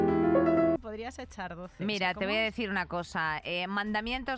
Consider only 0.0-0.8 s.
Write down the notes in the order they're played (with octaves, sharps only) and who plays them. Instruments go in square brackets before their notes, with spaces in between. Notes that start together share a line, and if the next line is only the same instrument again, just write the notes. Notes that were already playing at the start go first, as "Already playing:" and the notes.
Already playing: [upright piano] E2 E3 G#3 G4
E4
F4
C#5
E5
E5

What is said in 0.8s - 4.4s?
podrías echar 12. O Mira, sea, te voy ¿cómo a decir una cosa. Eh, mandamientos